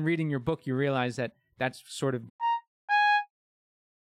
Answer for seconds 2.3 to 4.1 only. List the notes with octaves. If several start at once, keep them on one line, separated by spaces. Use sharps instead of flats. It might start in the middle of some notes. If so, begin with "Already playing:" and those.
A#5
G#5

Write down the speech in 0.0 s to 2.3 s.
reading your book, you realize that that's sort of